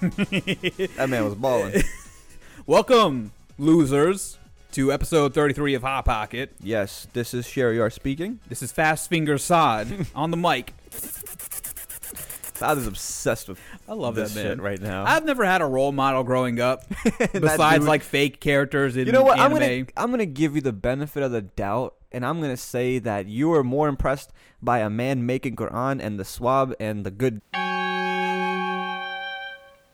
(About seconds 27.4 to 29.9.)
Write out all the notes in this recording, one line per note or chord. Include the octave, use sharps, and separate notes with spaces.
F#3 C#5 G5 G#5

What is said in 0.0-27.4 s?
that man was balling. Welcome, losers, to episode 33 of Hot Pocket. Yes, this is Shariar speaking. This is Fast Finger Saad on the mic. Todd is obsessed with I love this that man. shit right now. I've never had a role model growing up besides dude- like fake characters in you know what? I'm anime. gonna I'm gonna give you the benefit of the doubt, and I'm gonna say that you are more impressed by a man making Quran and the sawab and the good